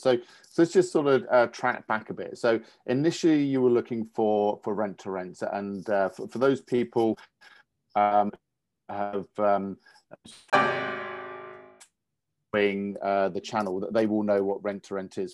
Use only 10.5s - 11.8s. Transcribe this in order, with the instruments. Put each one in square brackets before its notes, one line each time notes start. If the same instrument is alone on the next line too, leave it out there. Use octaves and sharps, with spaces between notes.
[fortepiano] G#1 C3 F#4 D5 G5 G#5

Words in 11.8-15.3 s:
uh, the channel that they will know what rent to rent is.